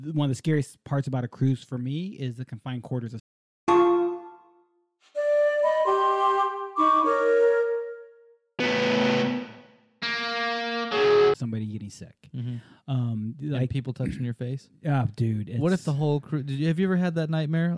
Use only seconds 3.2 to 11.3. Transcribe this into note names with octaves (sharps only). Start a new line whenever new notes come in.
F4 A5 C#6 D#6
D5
D#5 B5
G4 C6
D#4 B5 C#6 D6
A#4 C#5
A2 B3
A#3
D2 F#3 G#4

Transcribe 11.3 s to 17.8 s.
somebody getting sick. Um, like like people touching your face. oh, dude, What if the whole crew? Did you, have you ever had that nightmare?